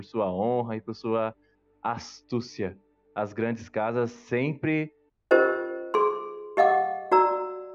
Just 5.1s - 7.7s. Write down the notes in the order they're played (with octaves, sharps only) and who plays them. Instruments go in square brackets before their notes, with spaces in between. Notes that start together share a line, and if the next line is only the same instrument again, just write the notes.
[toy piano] C#4 F4 G4 A#4 C5 D#5
G#4 C6
G4 D#5 F5 F#5 D6
F#4 D5 A#5 E6